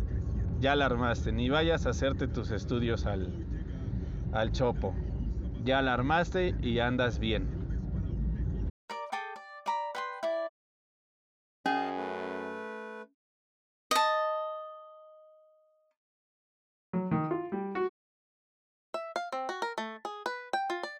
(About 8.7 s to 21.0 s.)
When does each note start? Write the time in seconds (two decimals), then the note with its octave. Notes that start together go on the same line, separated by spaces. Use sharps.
8.90 A#4 D5 D6
9.12 G#4 A4 G5 D6
9.36 D5
9.66 D5 A#5 B5
9.95 B4 G5 C6
10.23 E4 D5
11.66 F#2 C#4 G#4 D#5 F5 A5
11.97 A3 B4
13.91 D#5 A5
16.93 F#3
17.11 D#3
17.31 F4
17.52 G3
17.75 F#4
18.94 E5
19.16 F5
19.32 C4
19.49 F#4
19.62 A#4
19.78 A3
20.05 G#4
20.26 B4
20.53 G5
20.70 F4
20.83 D5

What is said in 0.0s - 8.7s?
ya la armaste. Ni vayas a hacerte tus estudios al, al chopo. Ya la armaste y andas bien.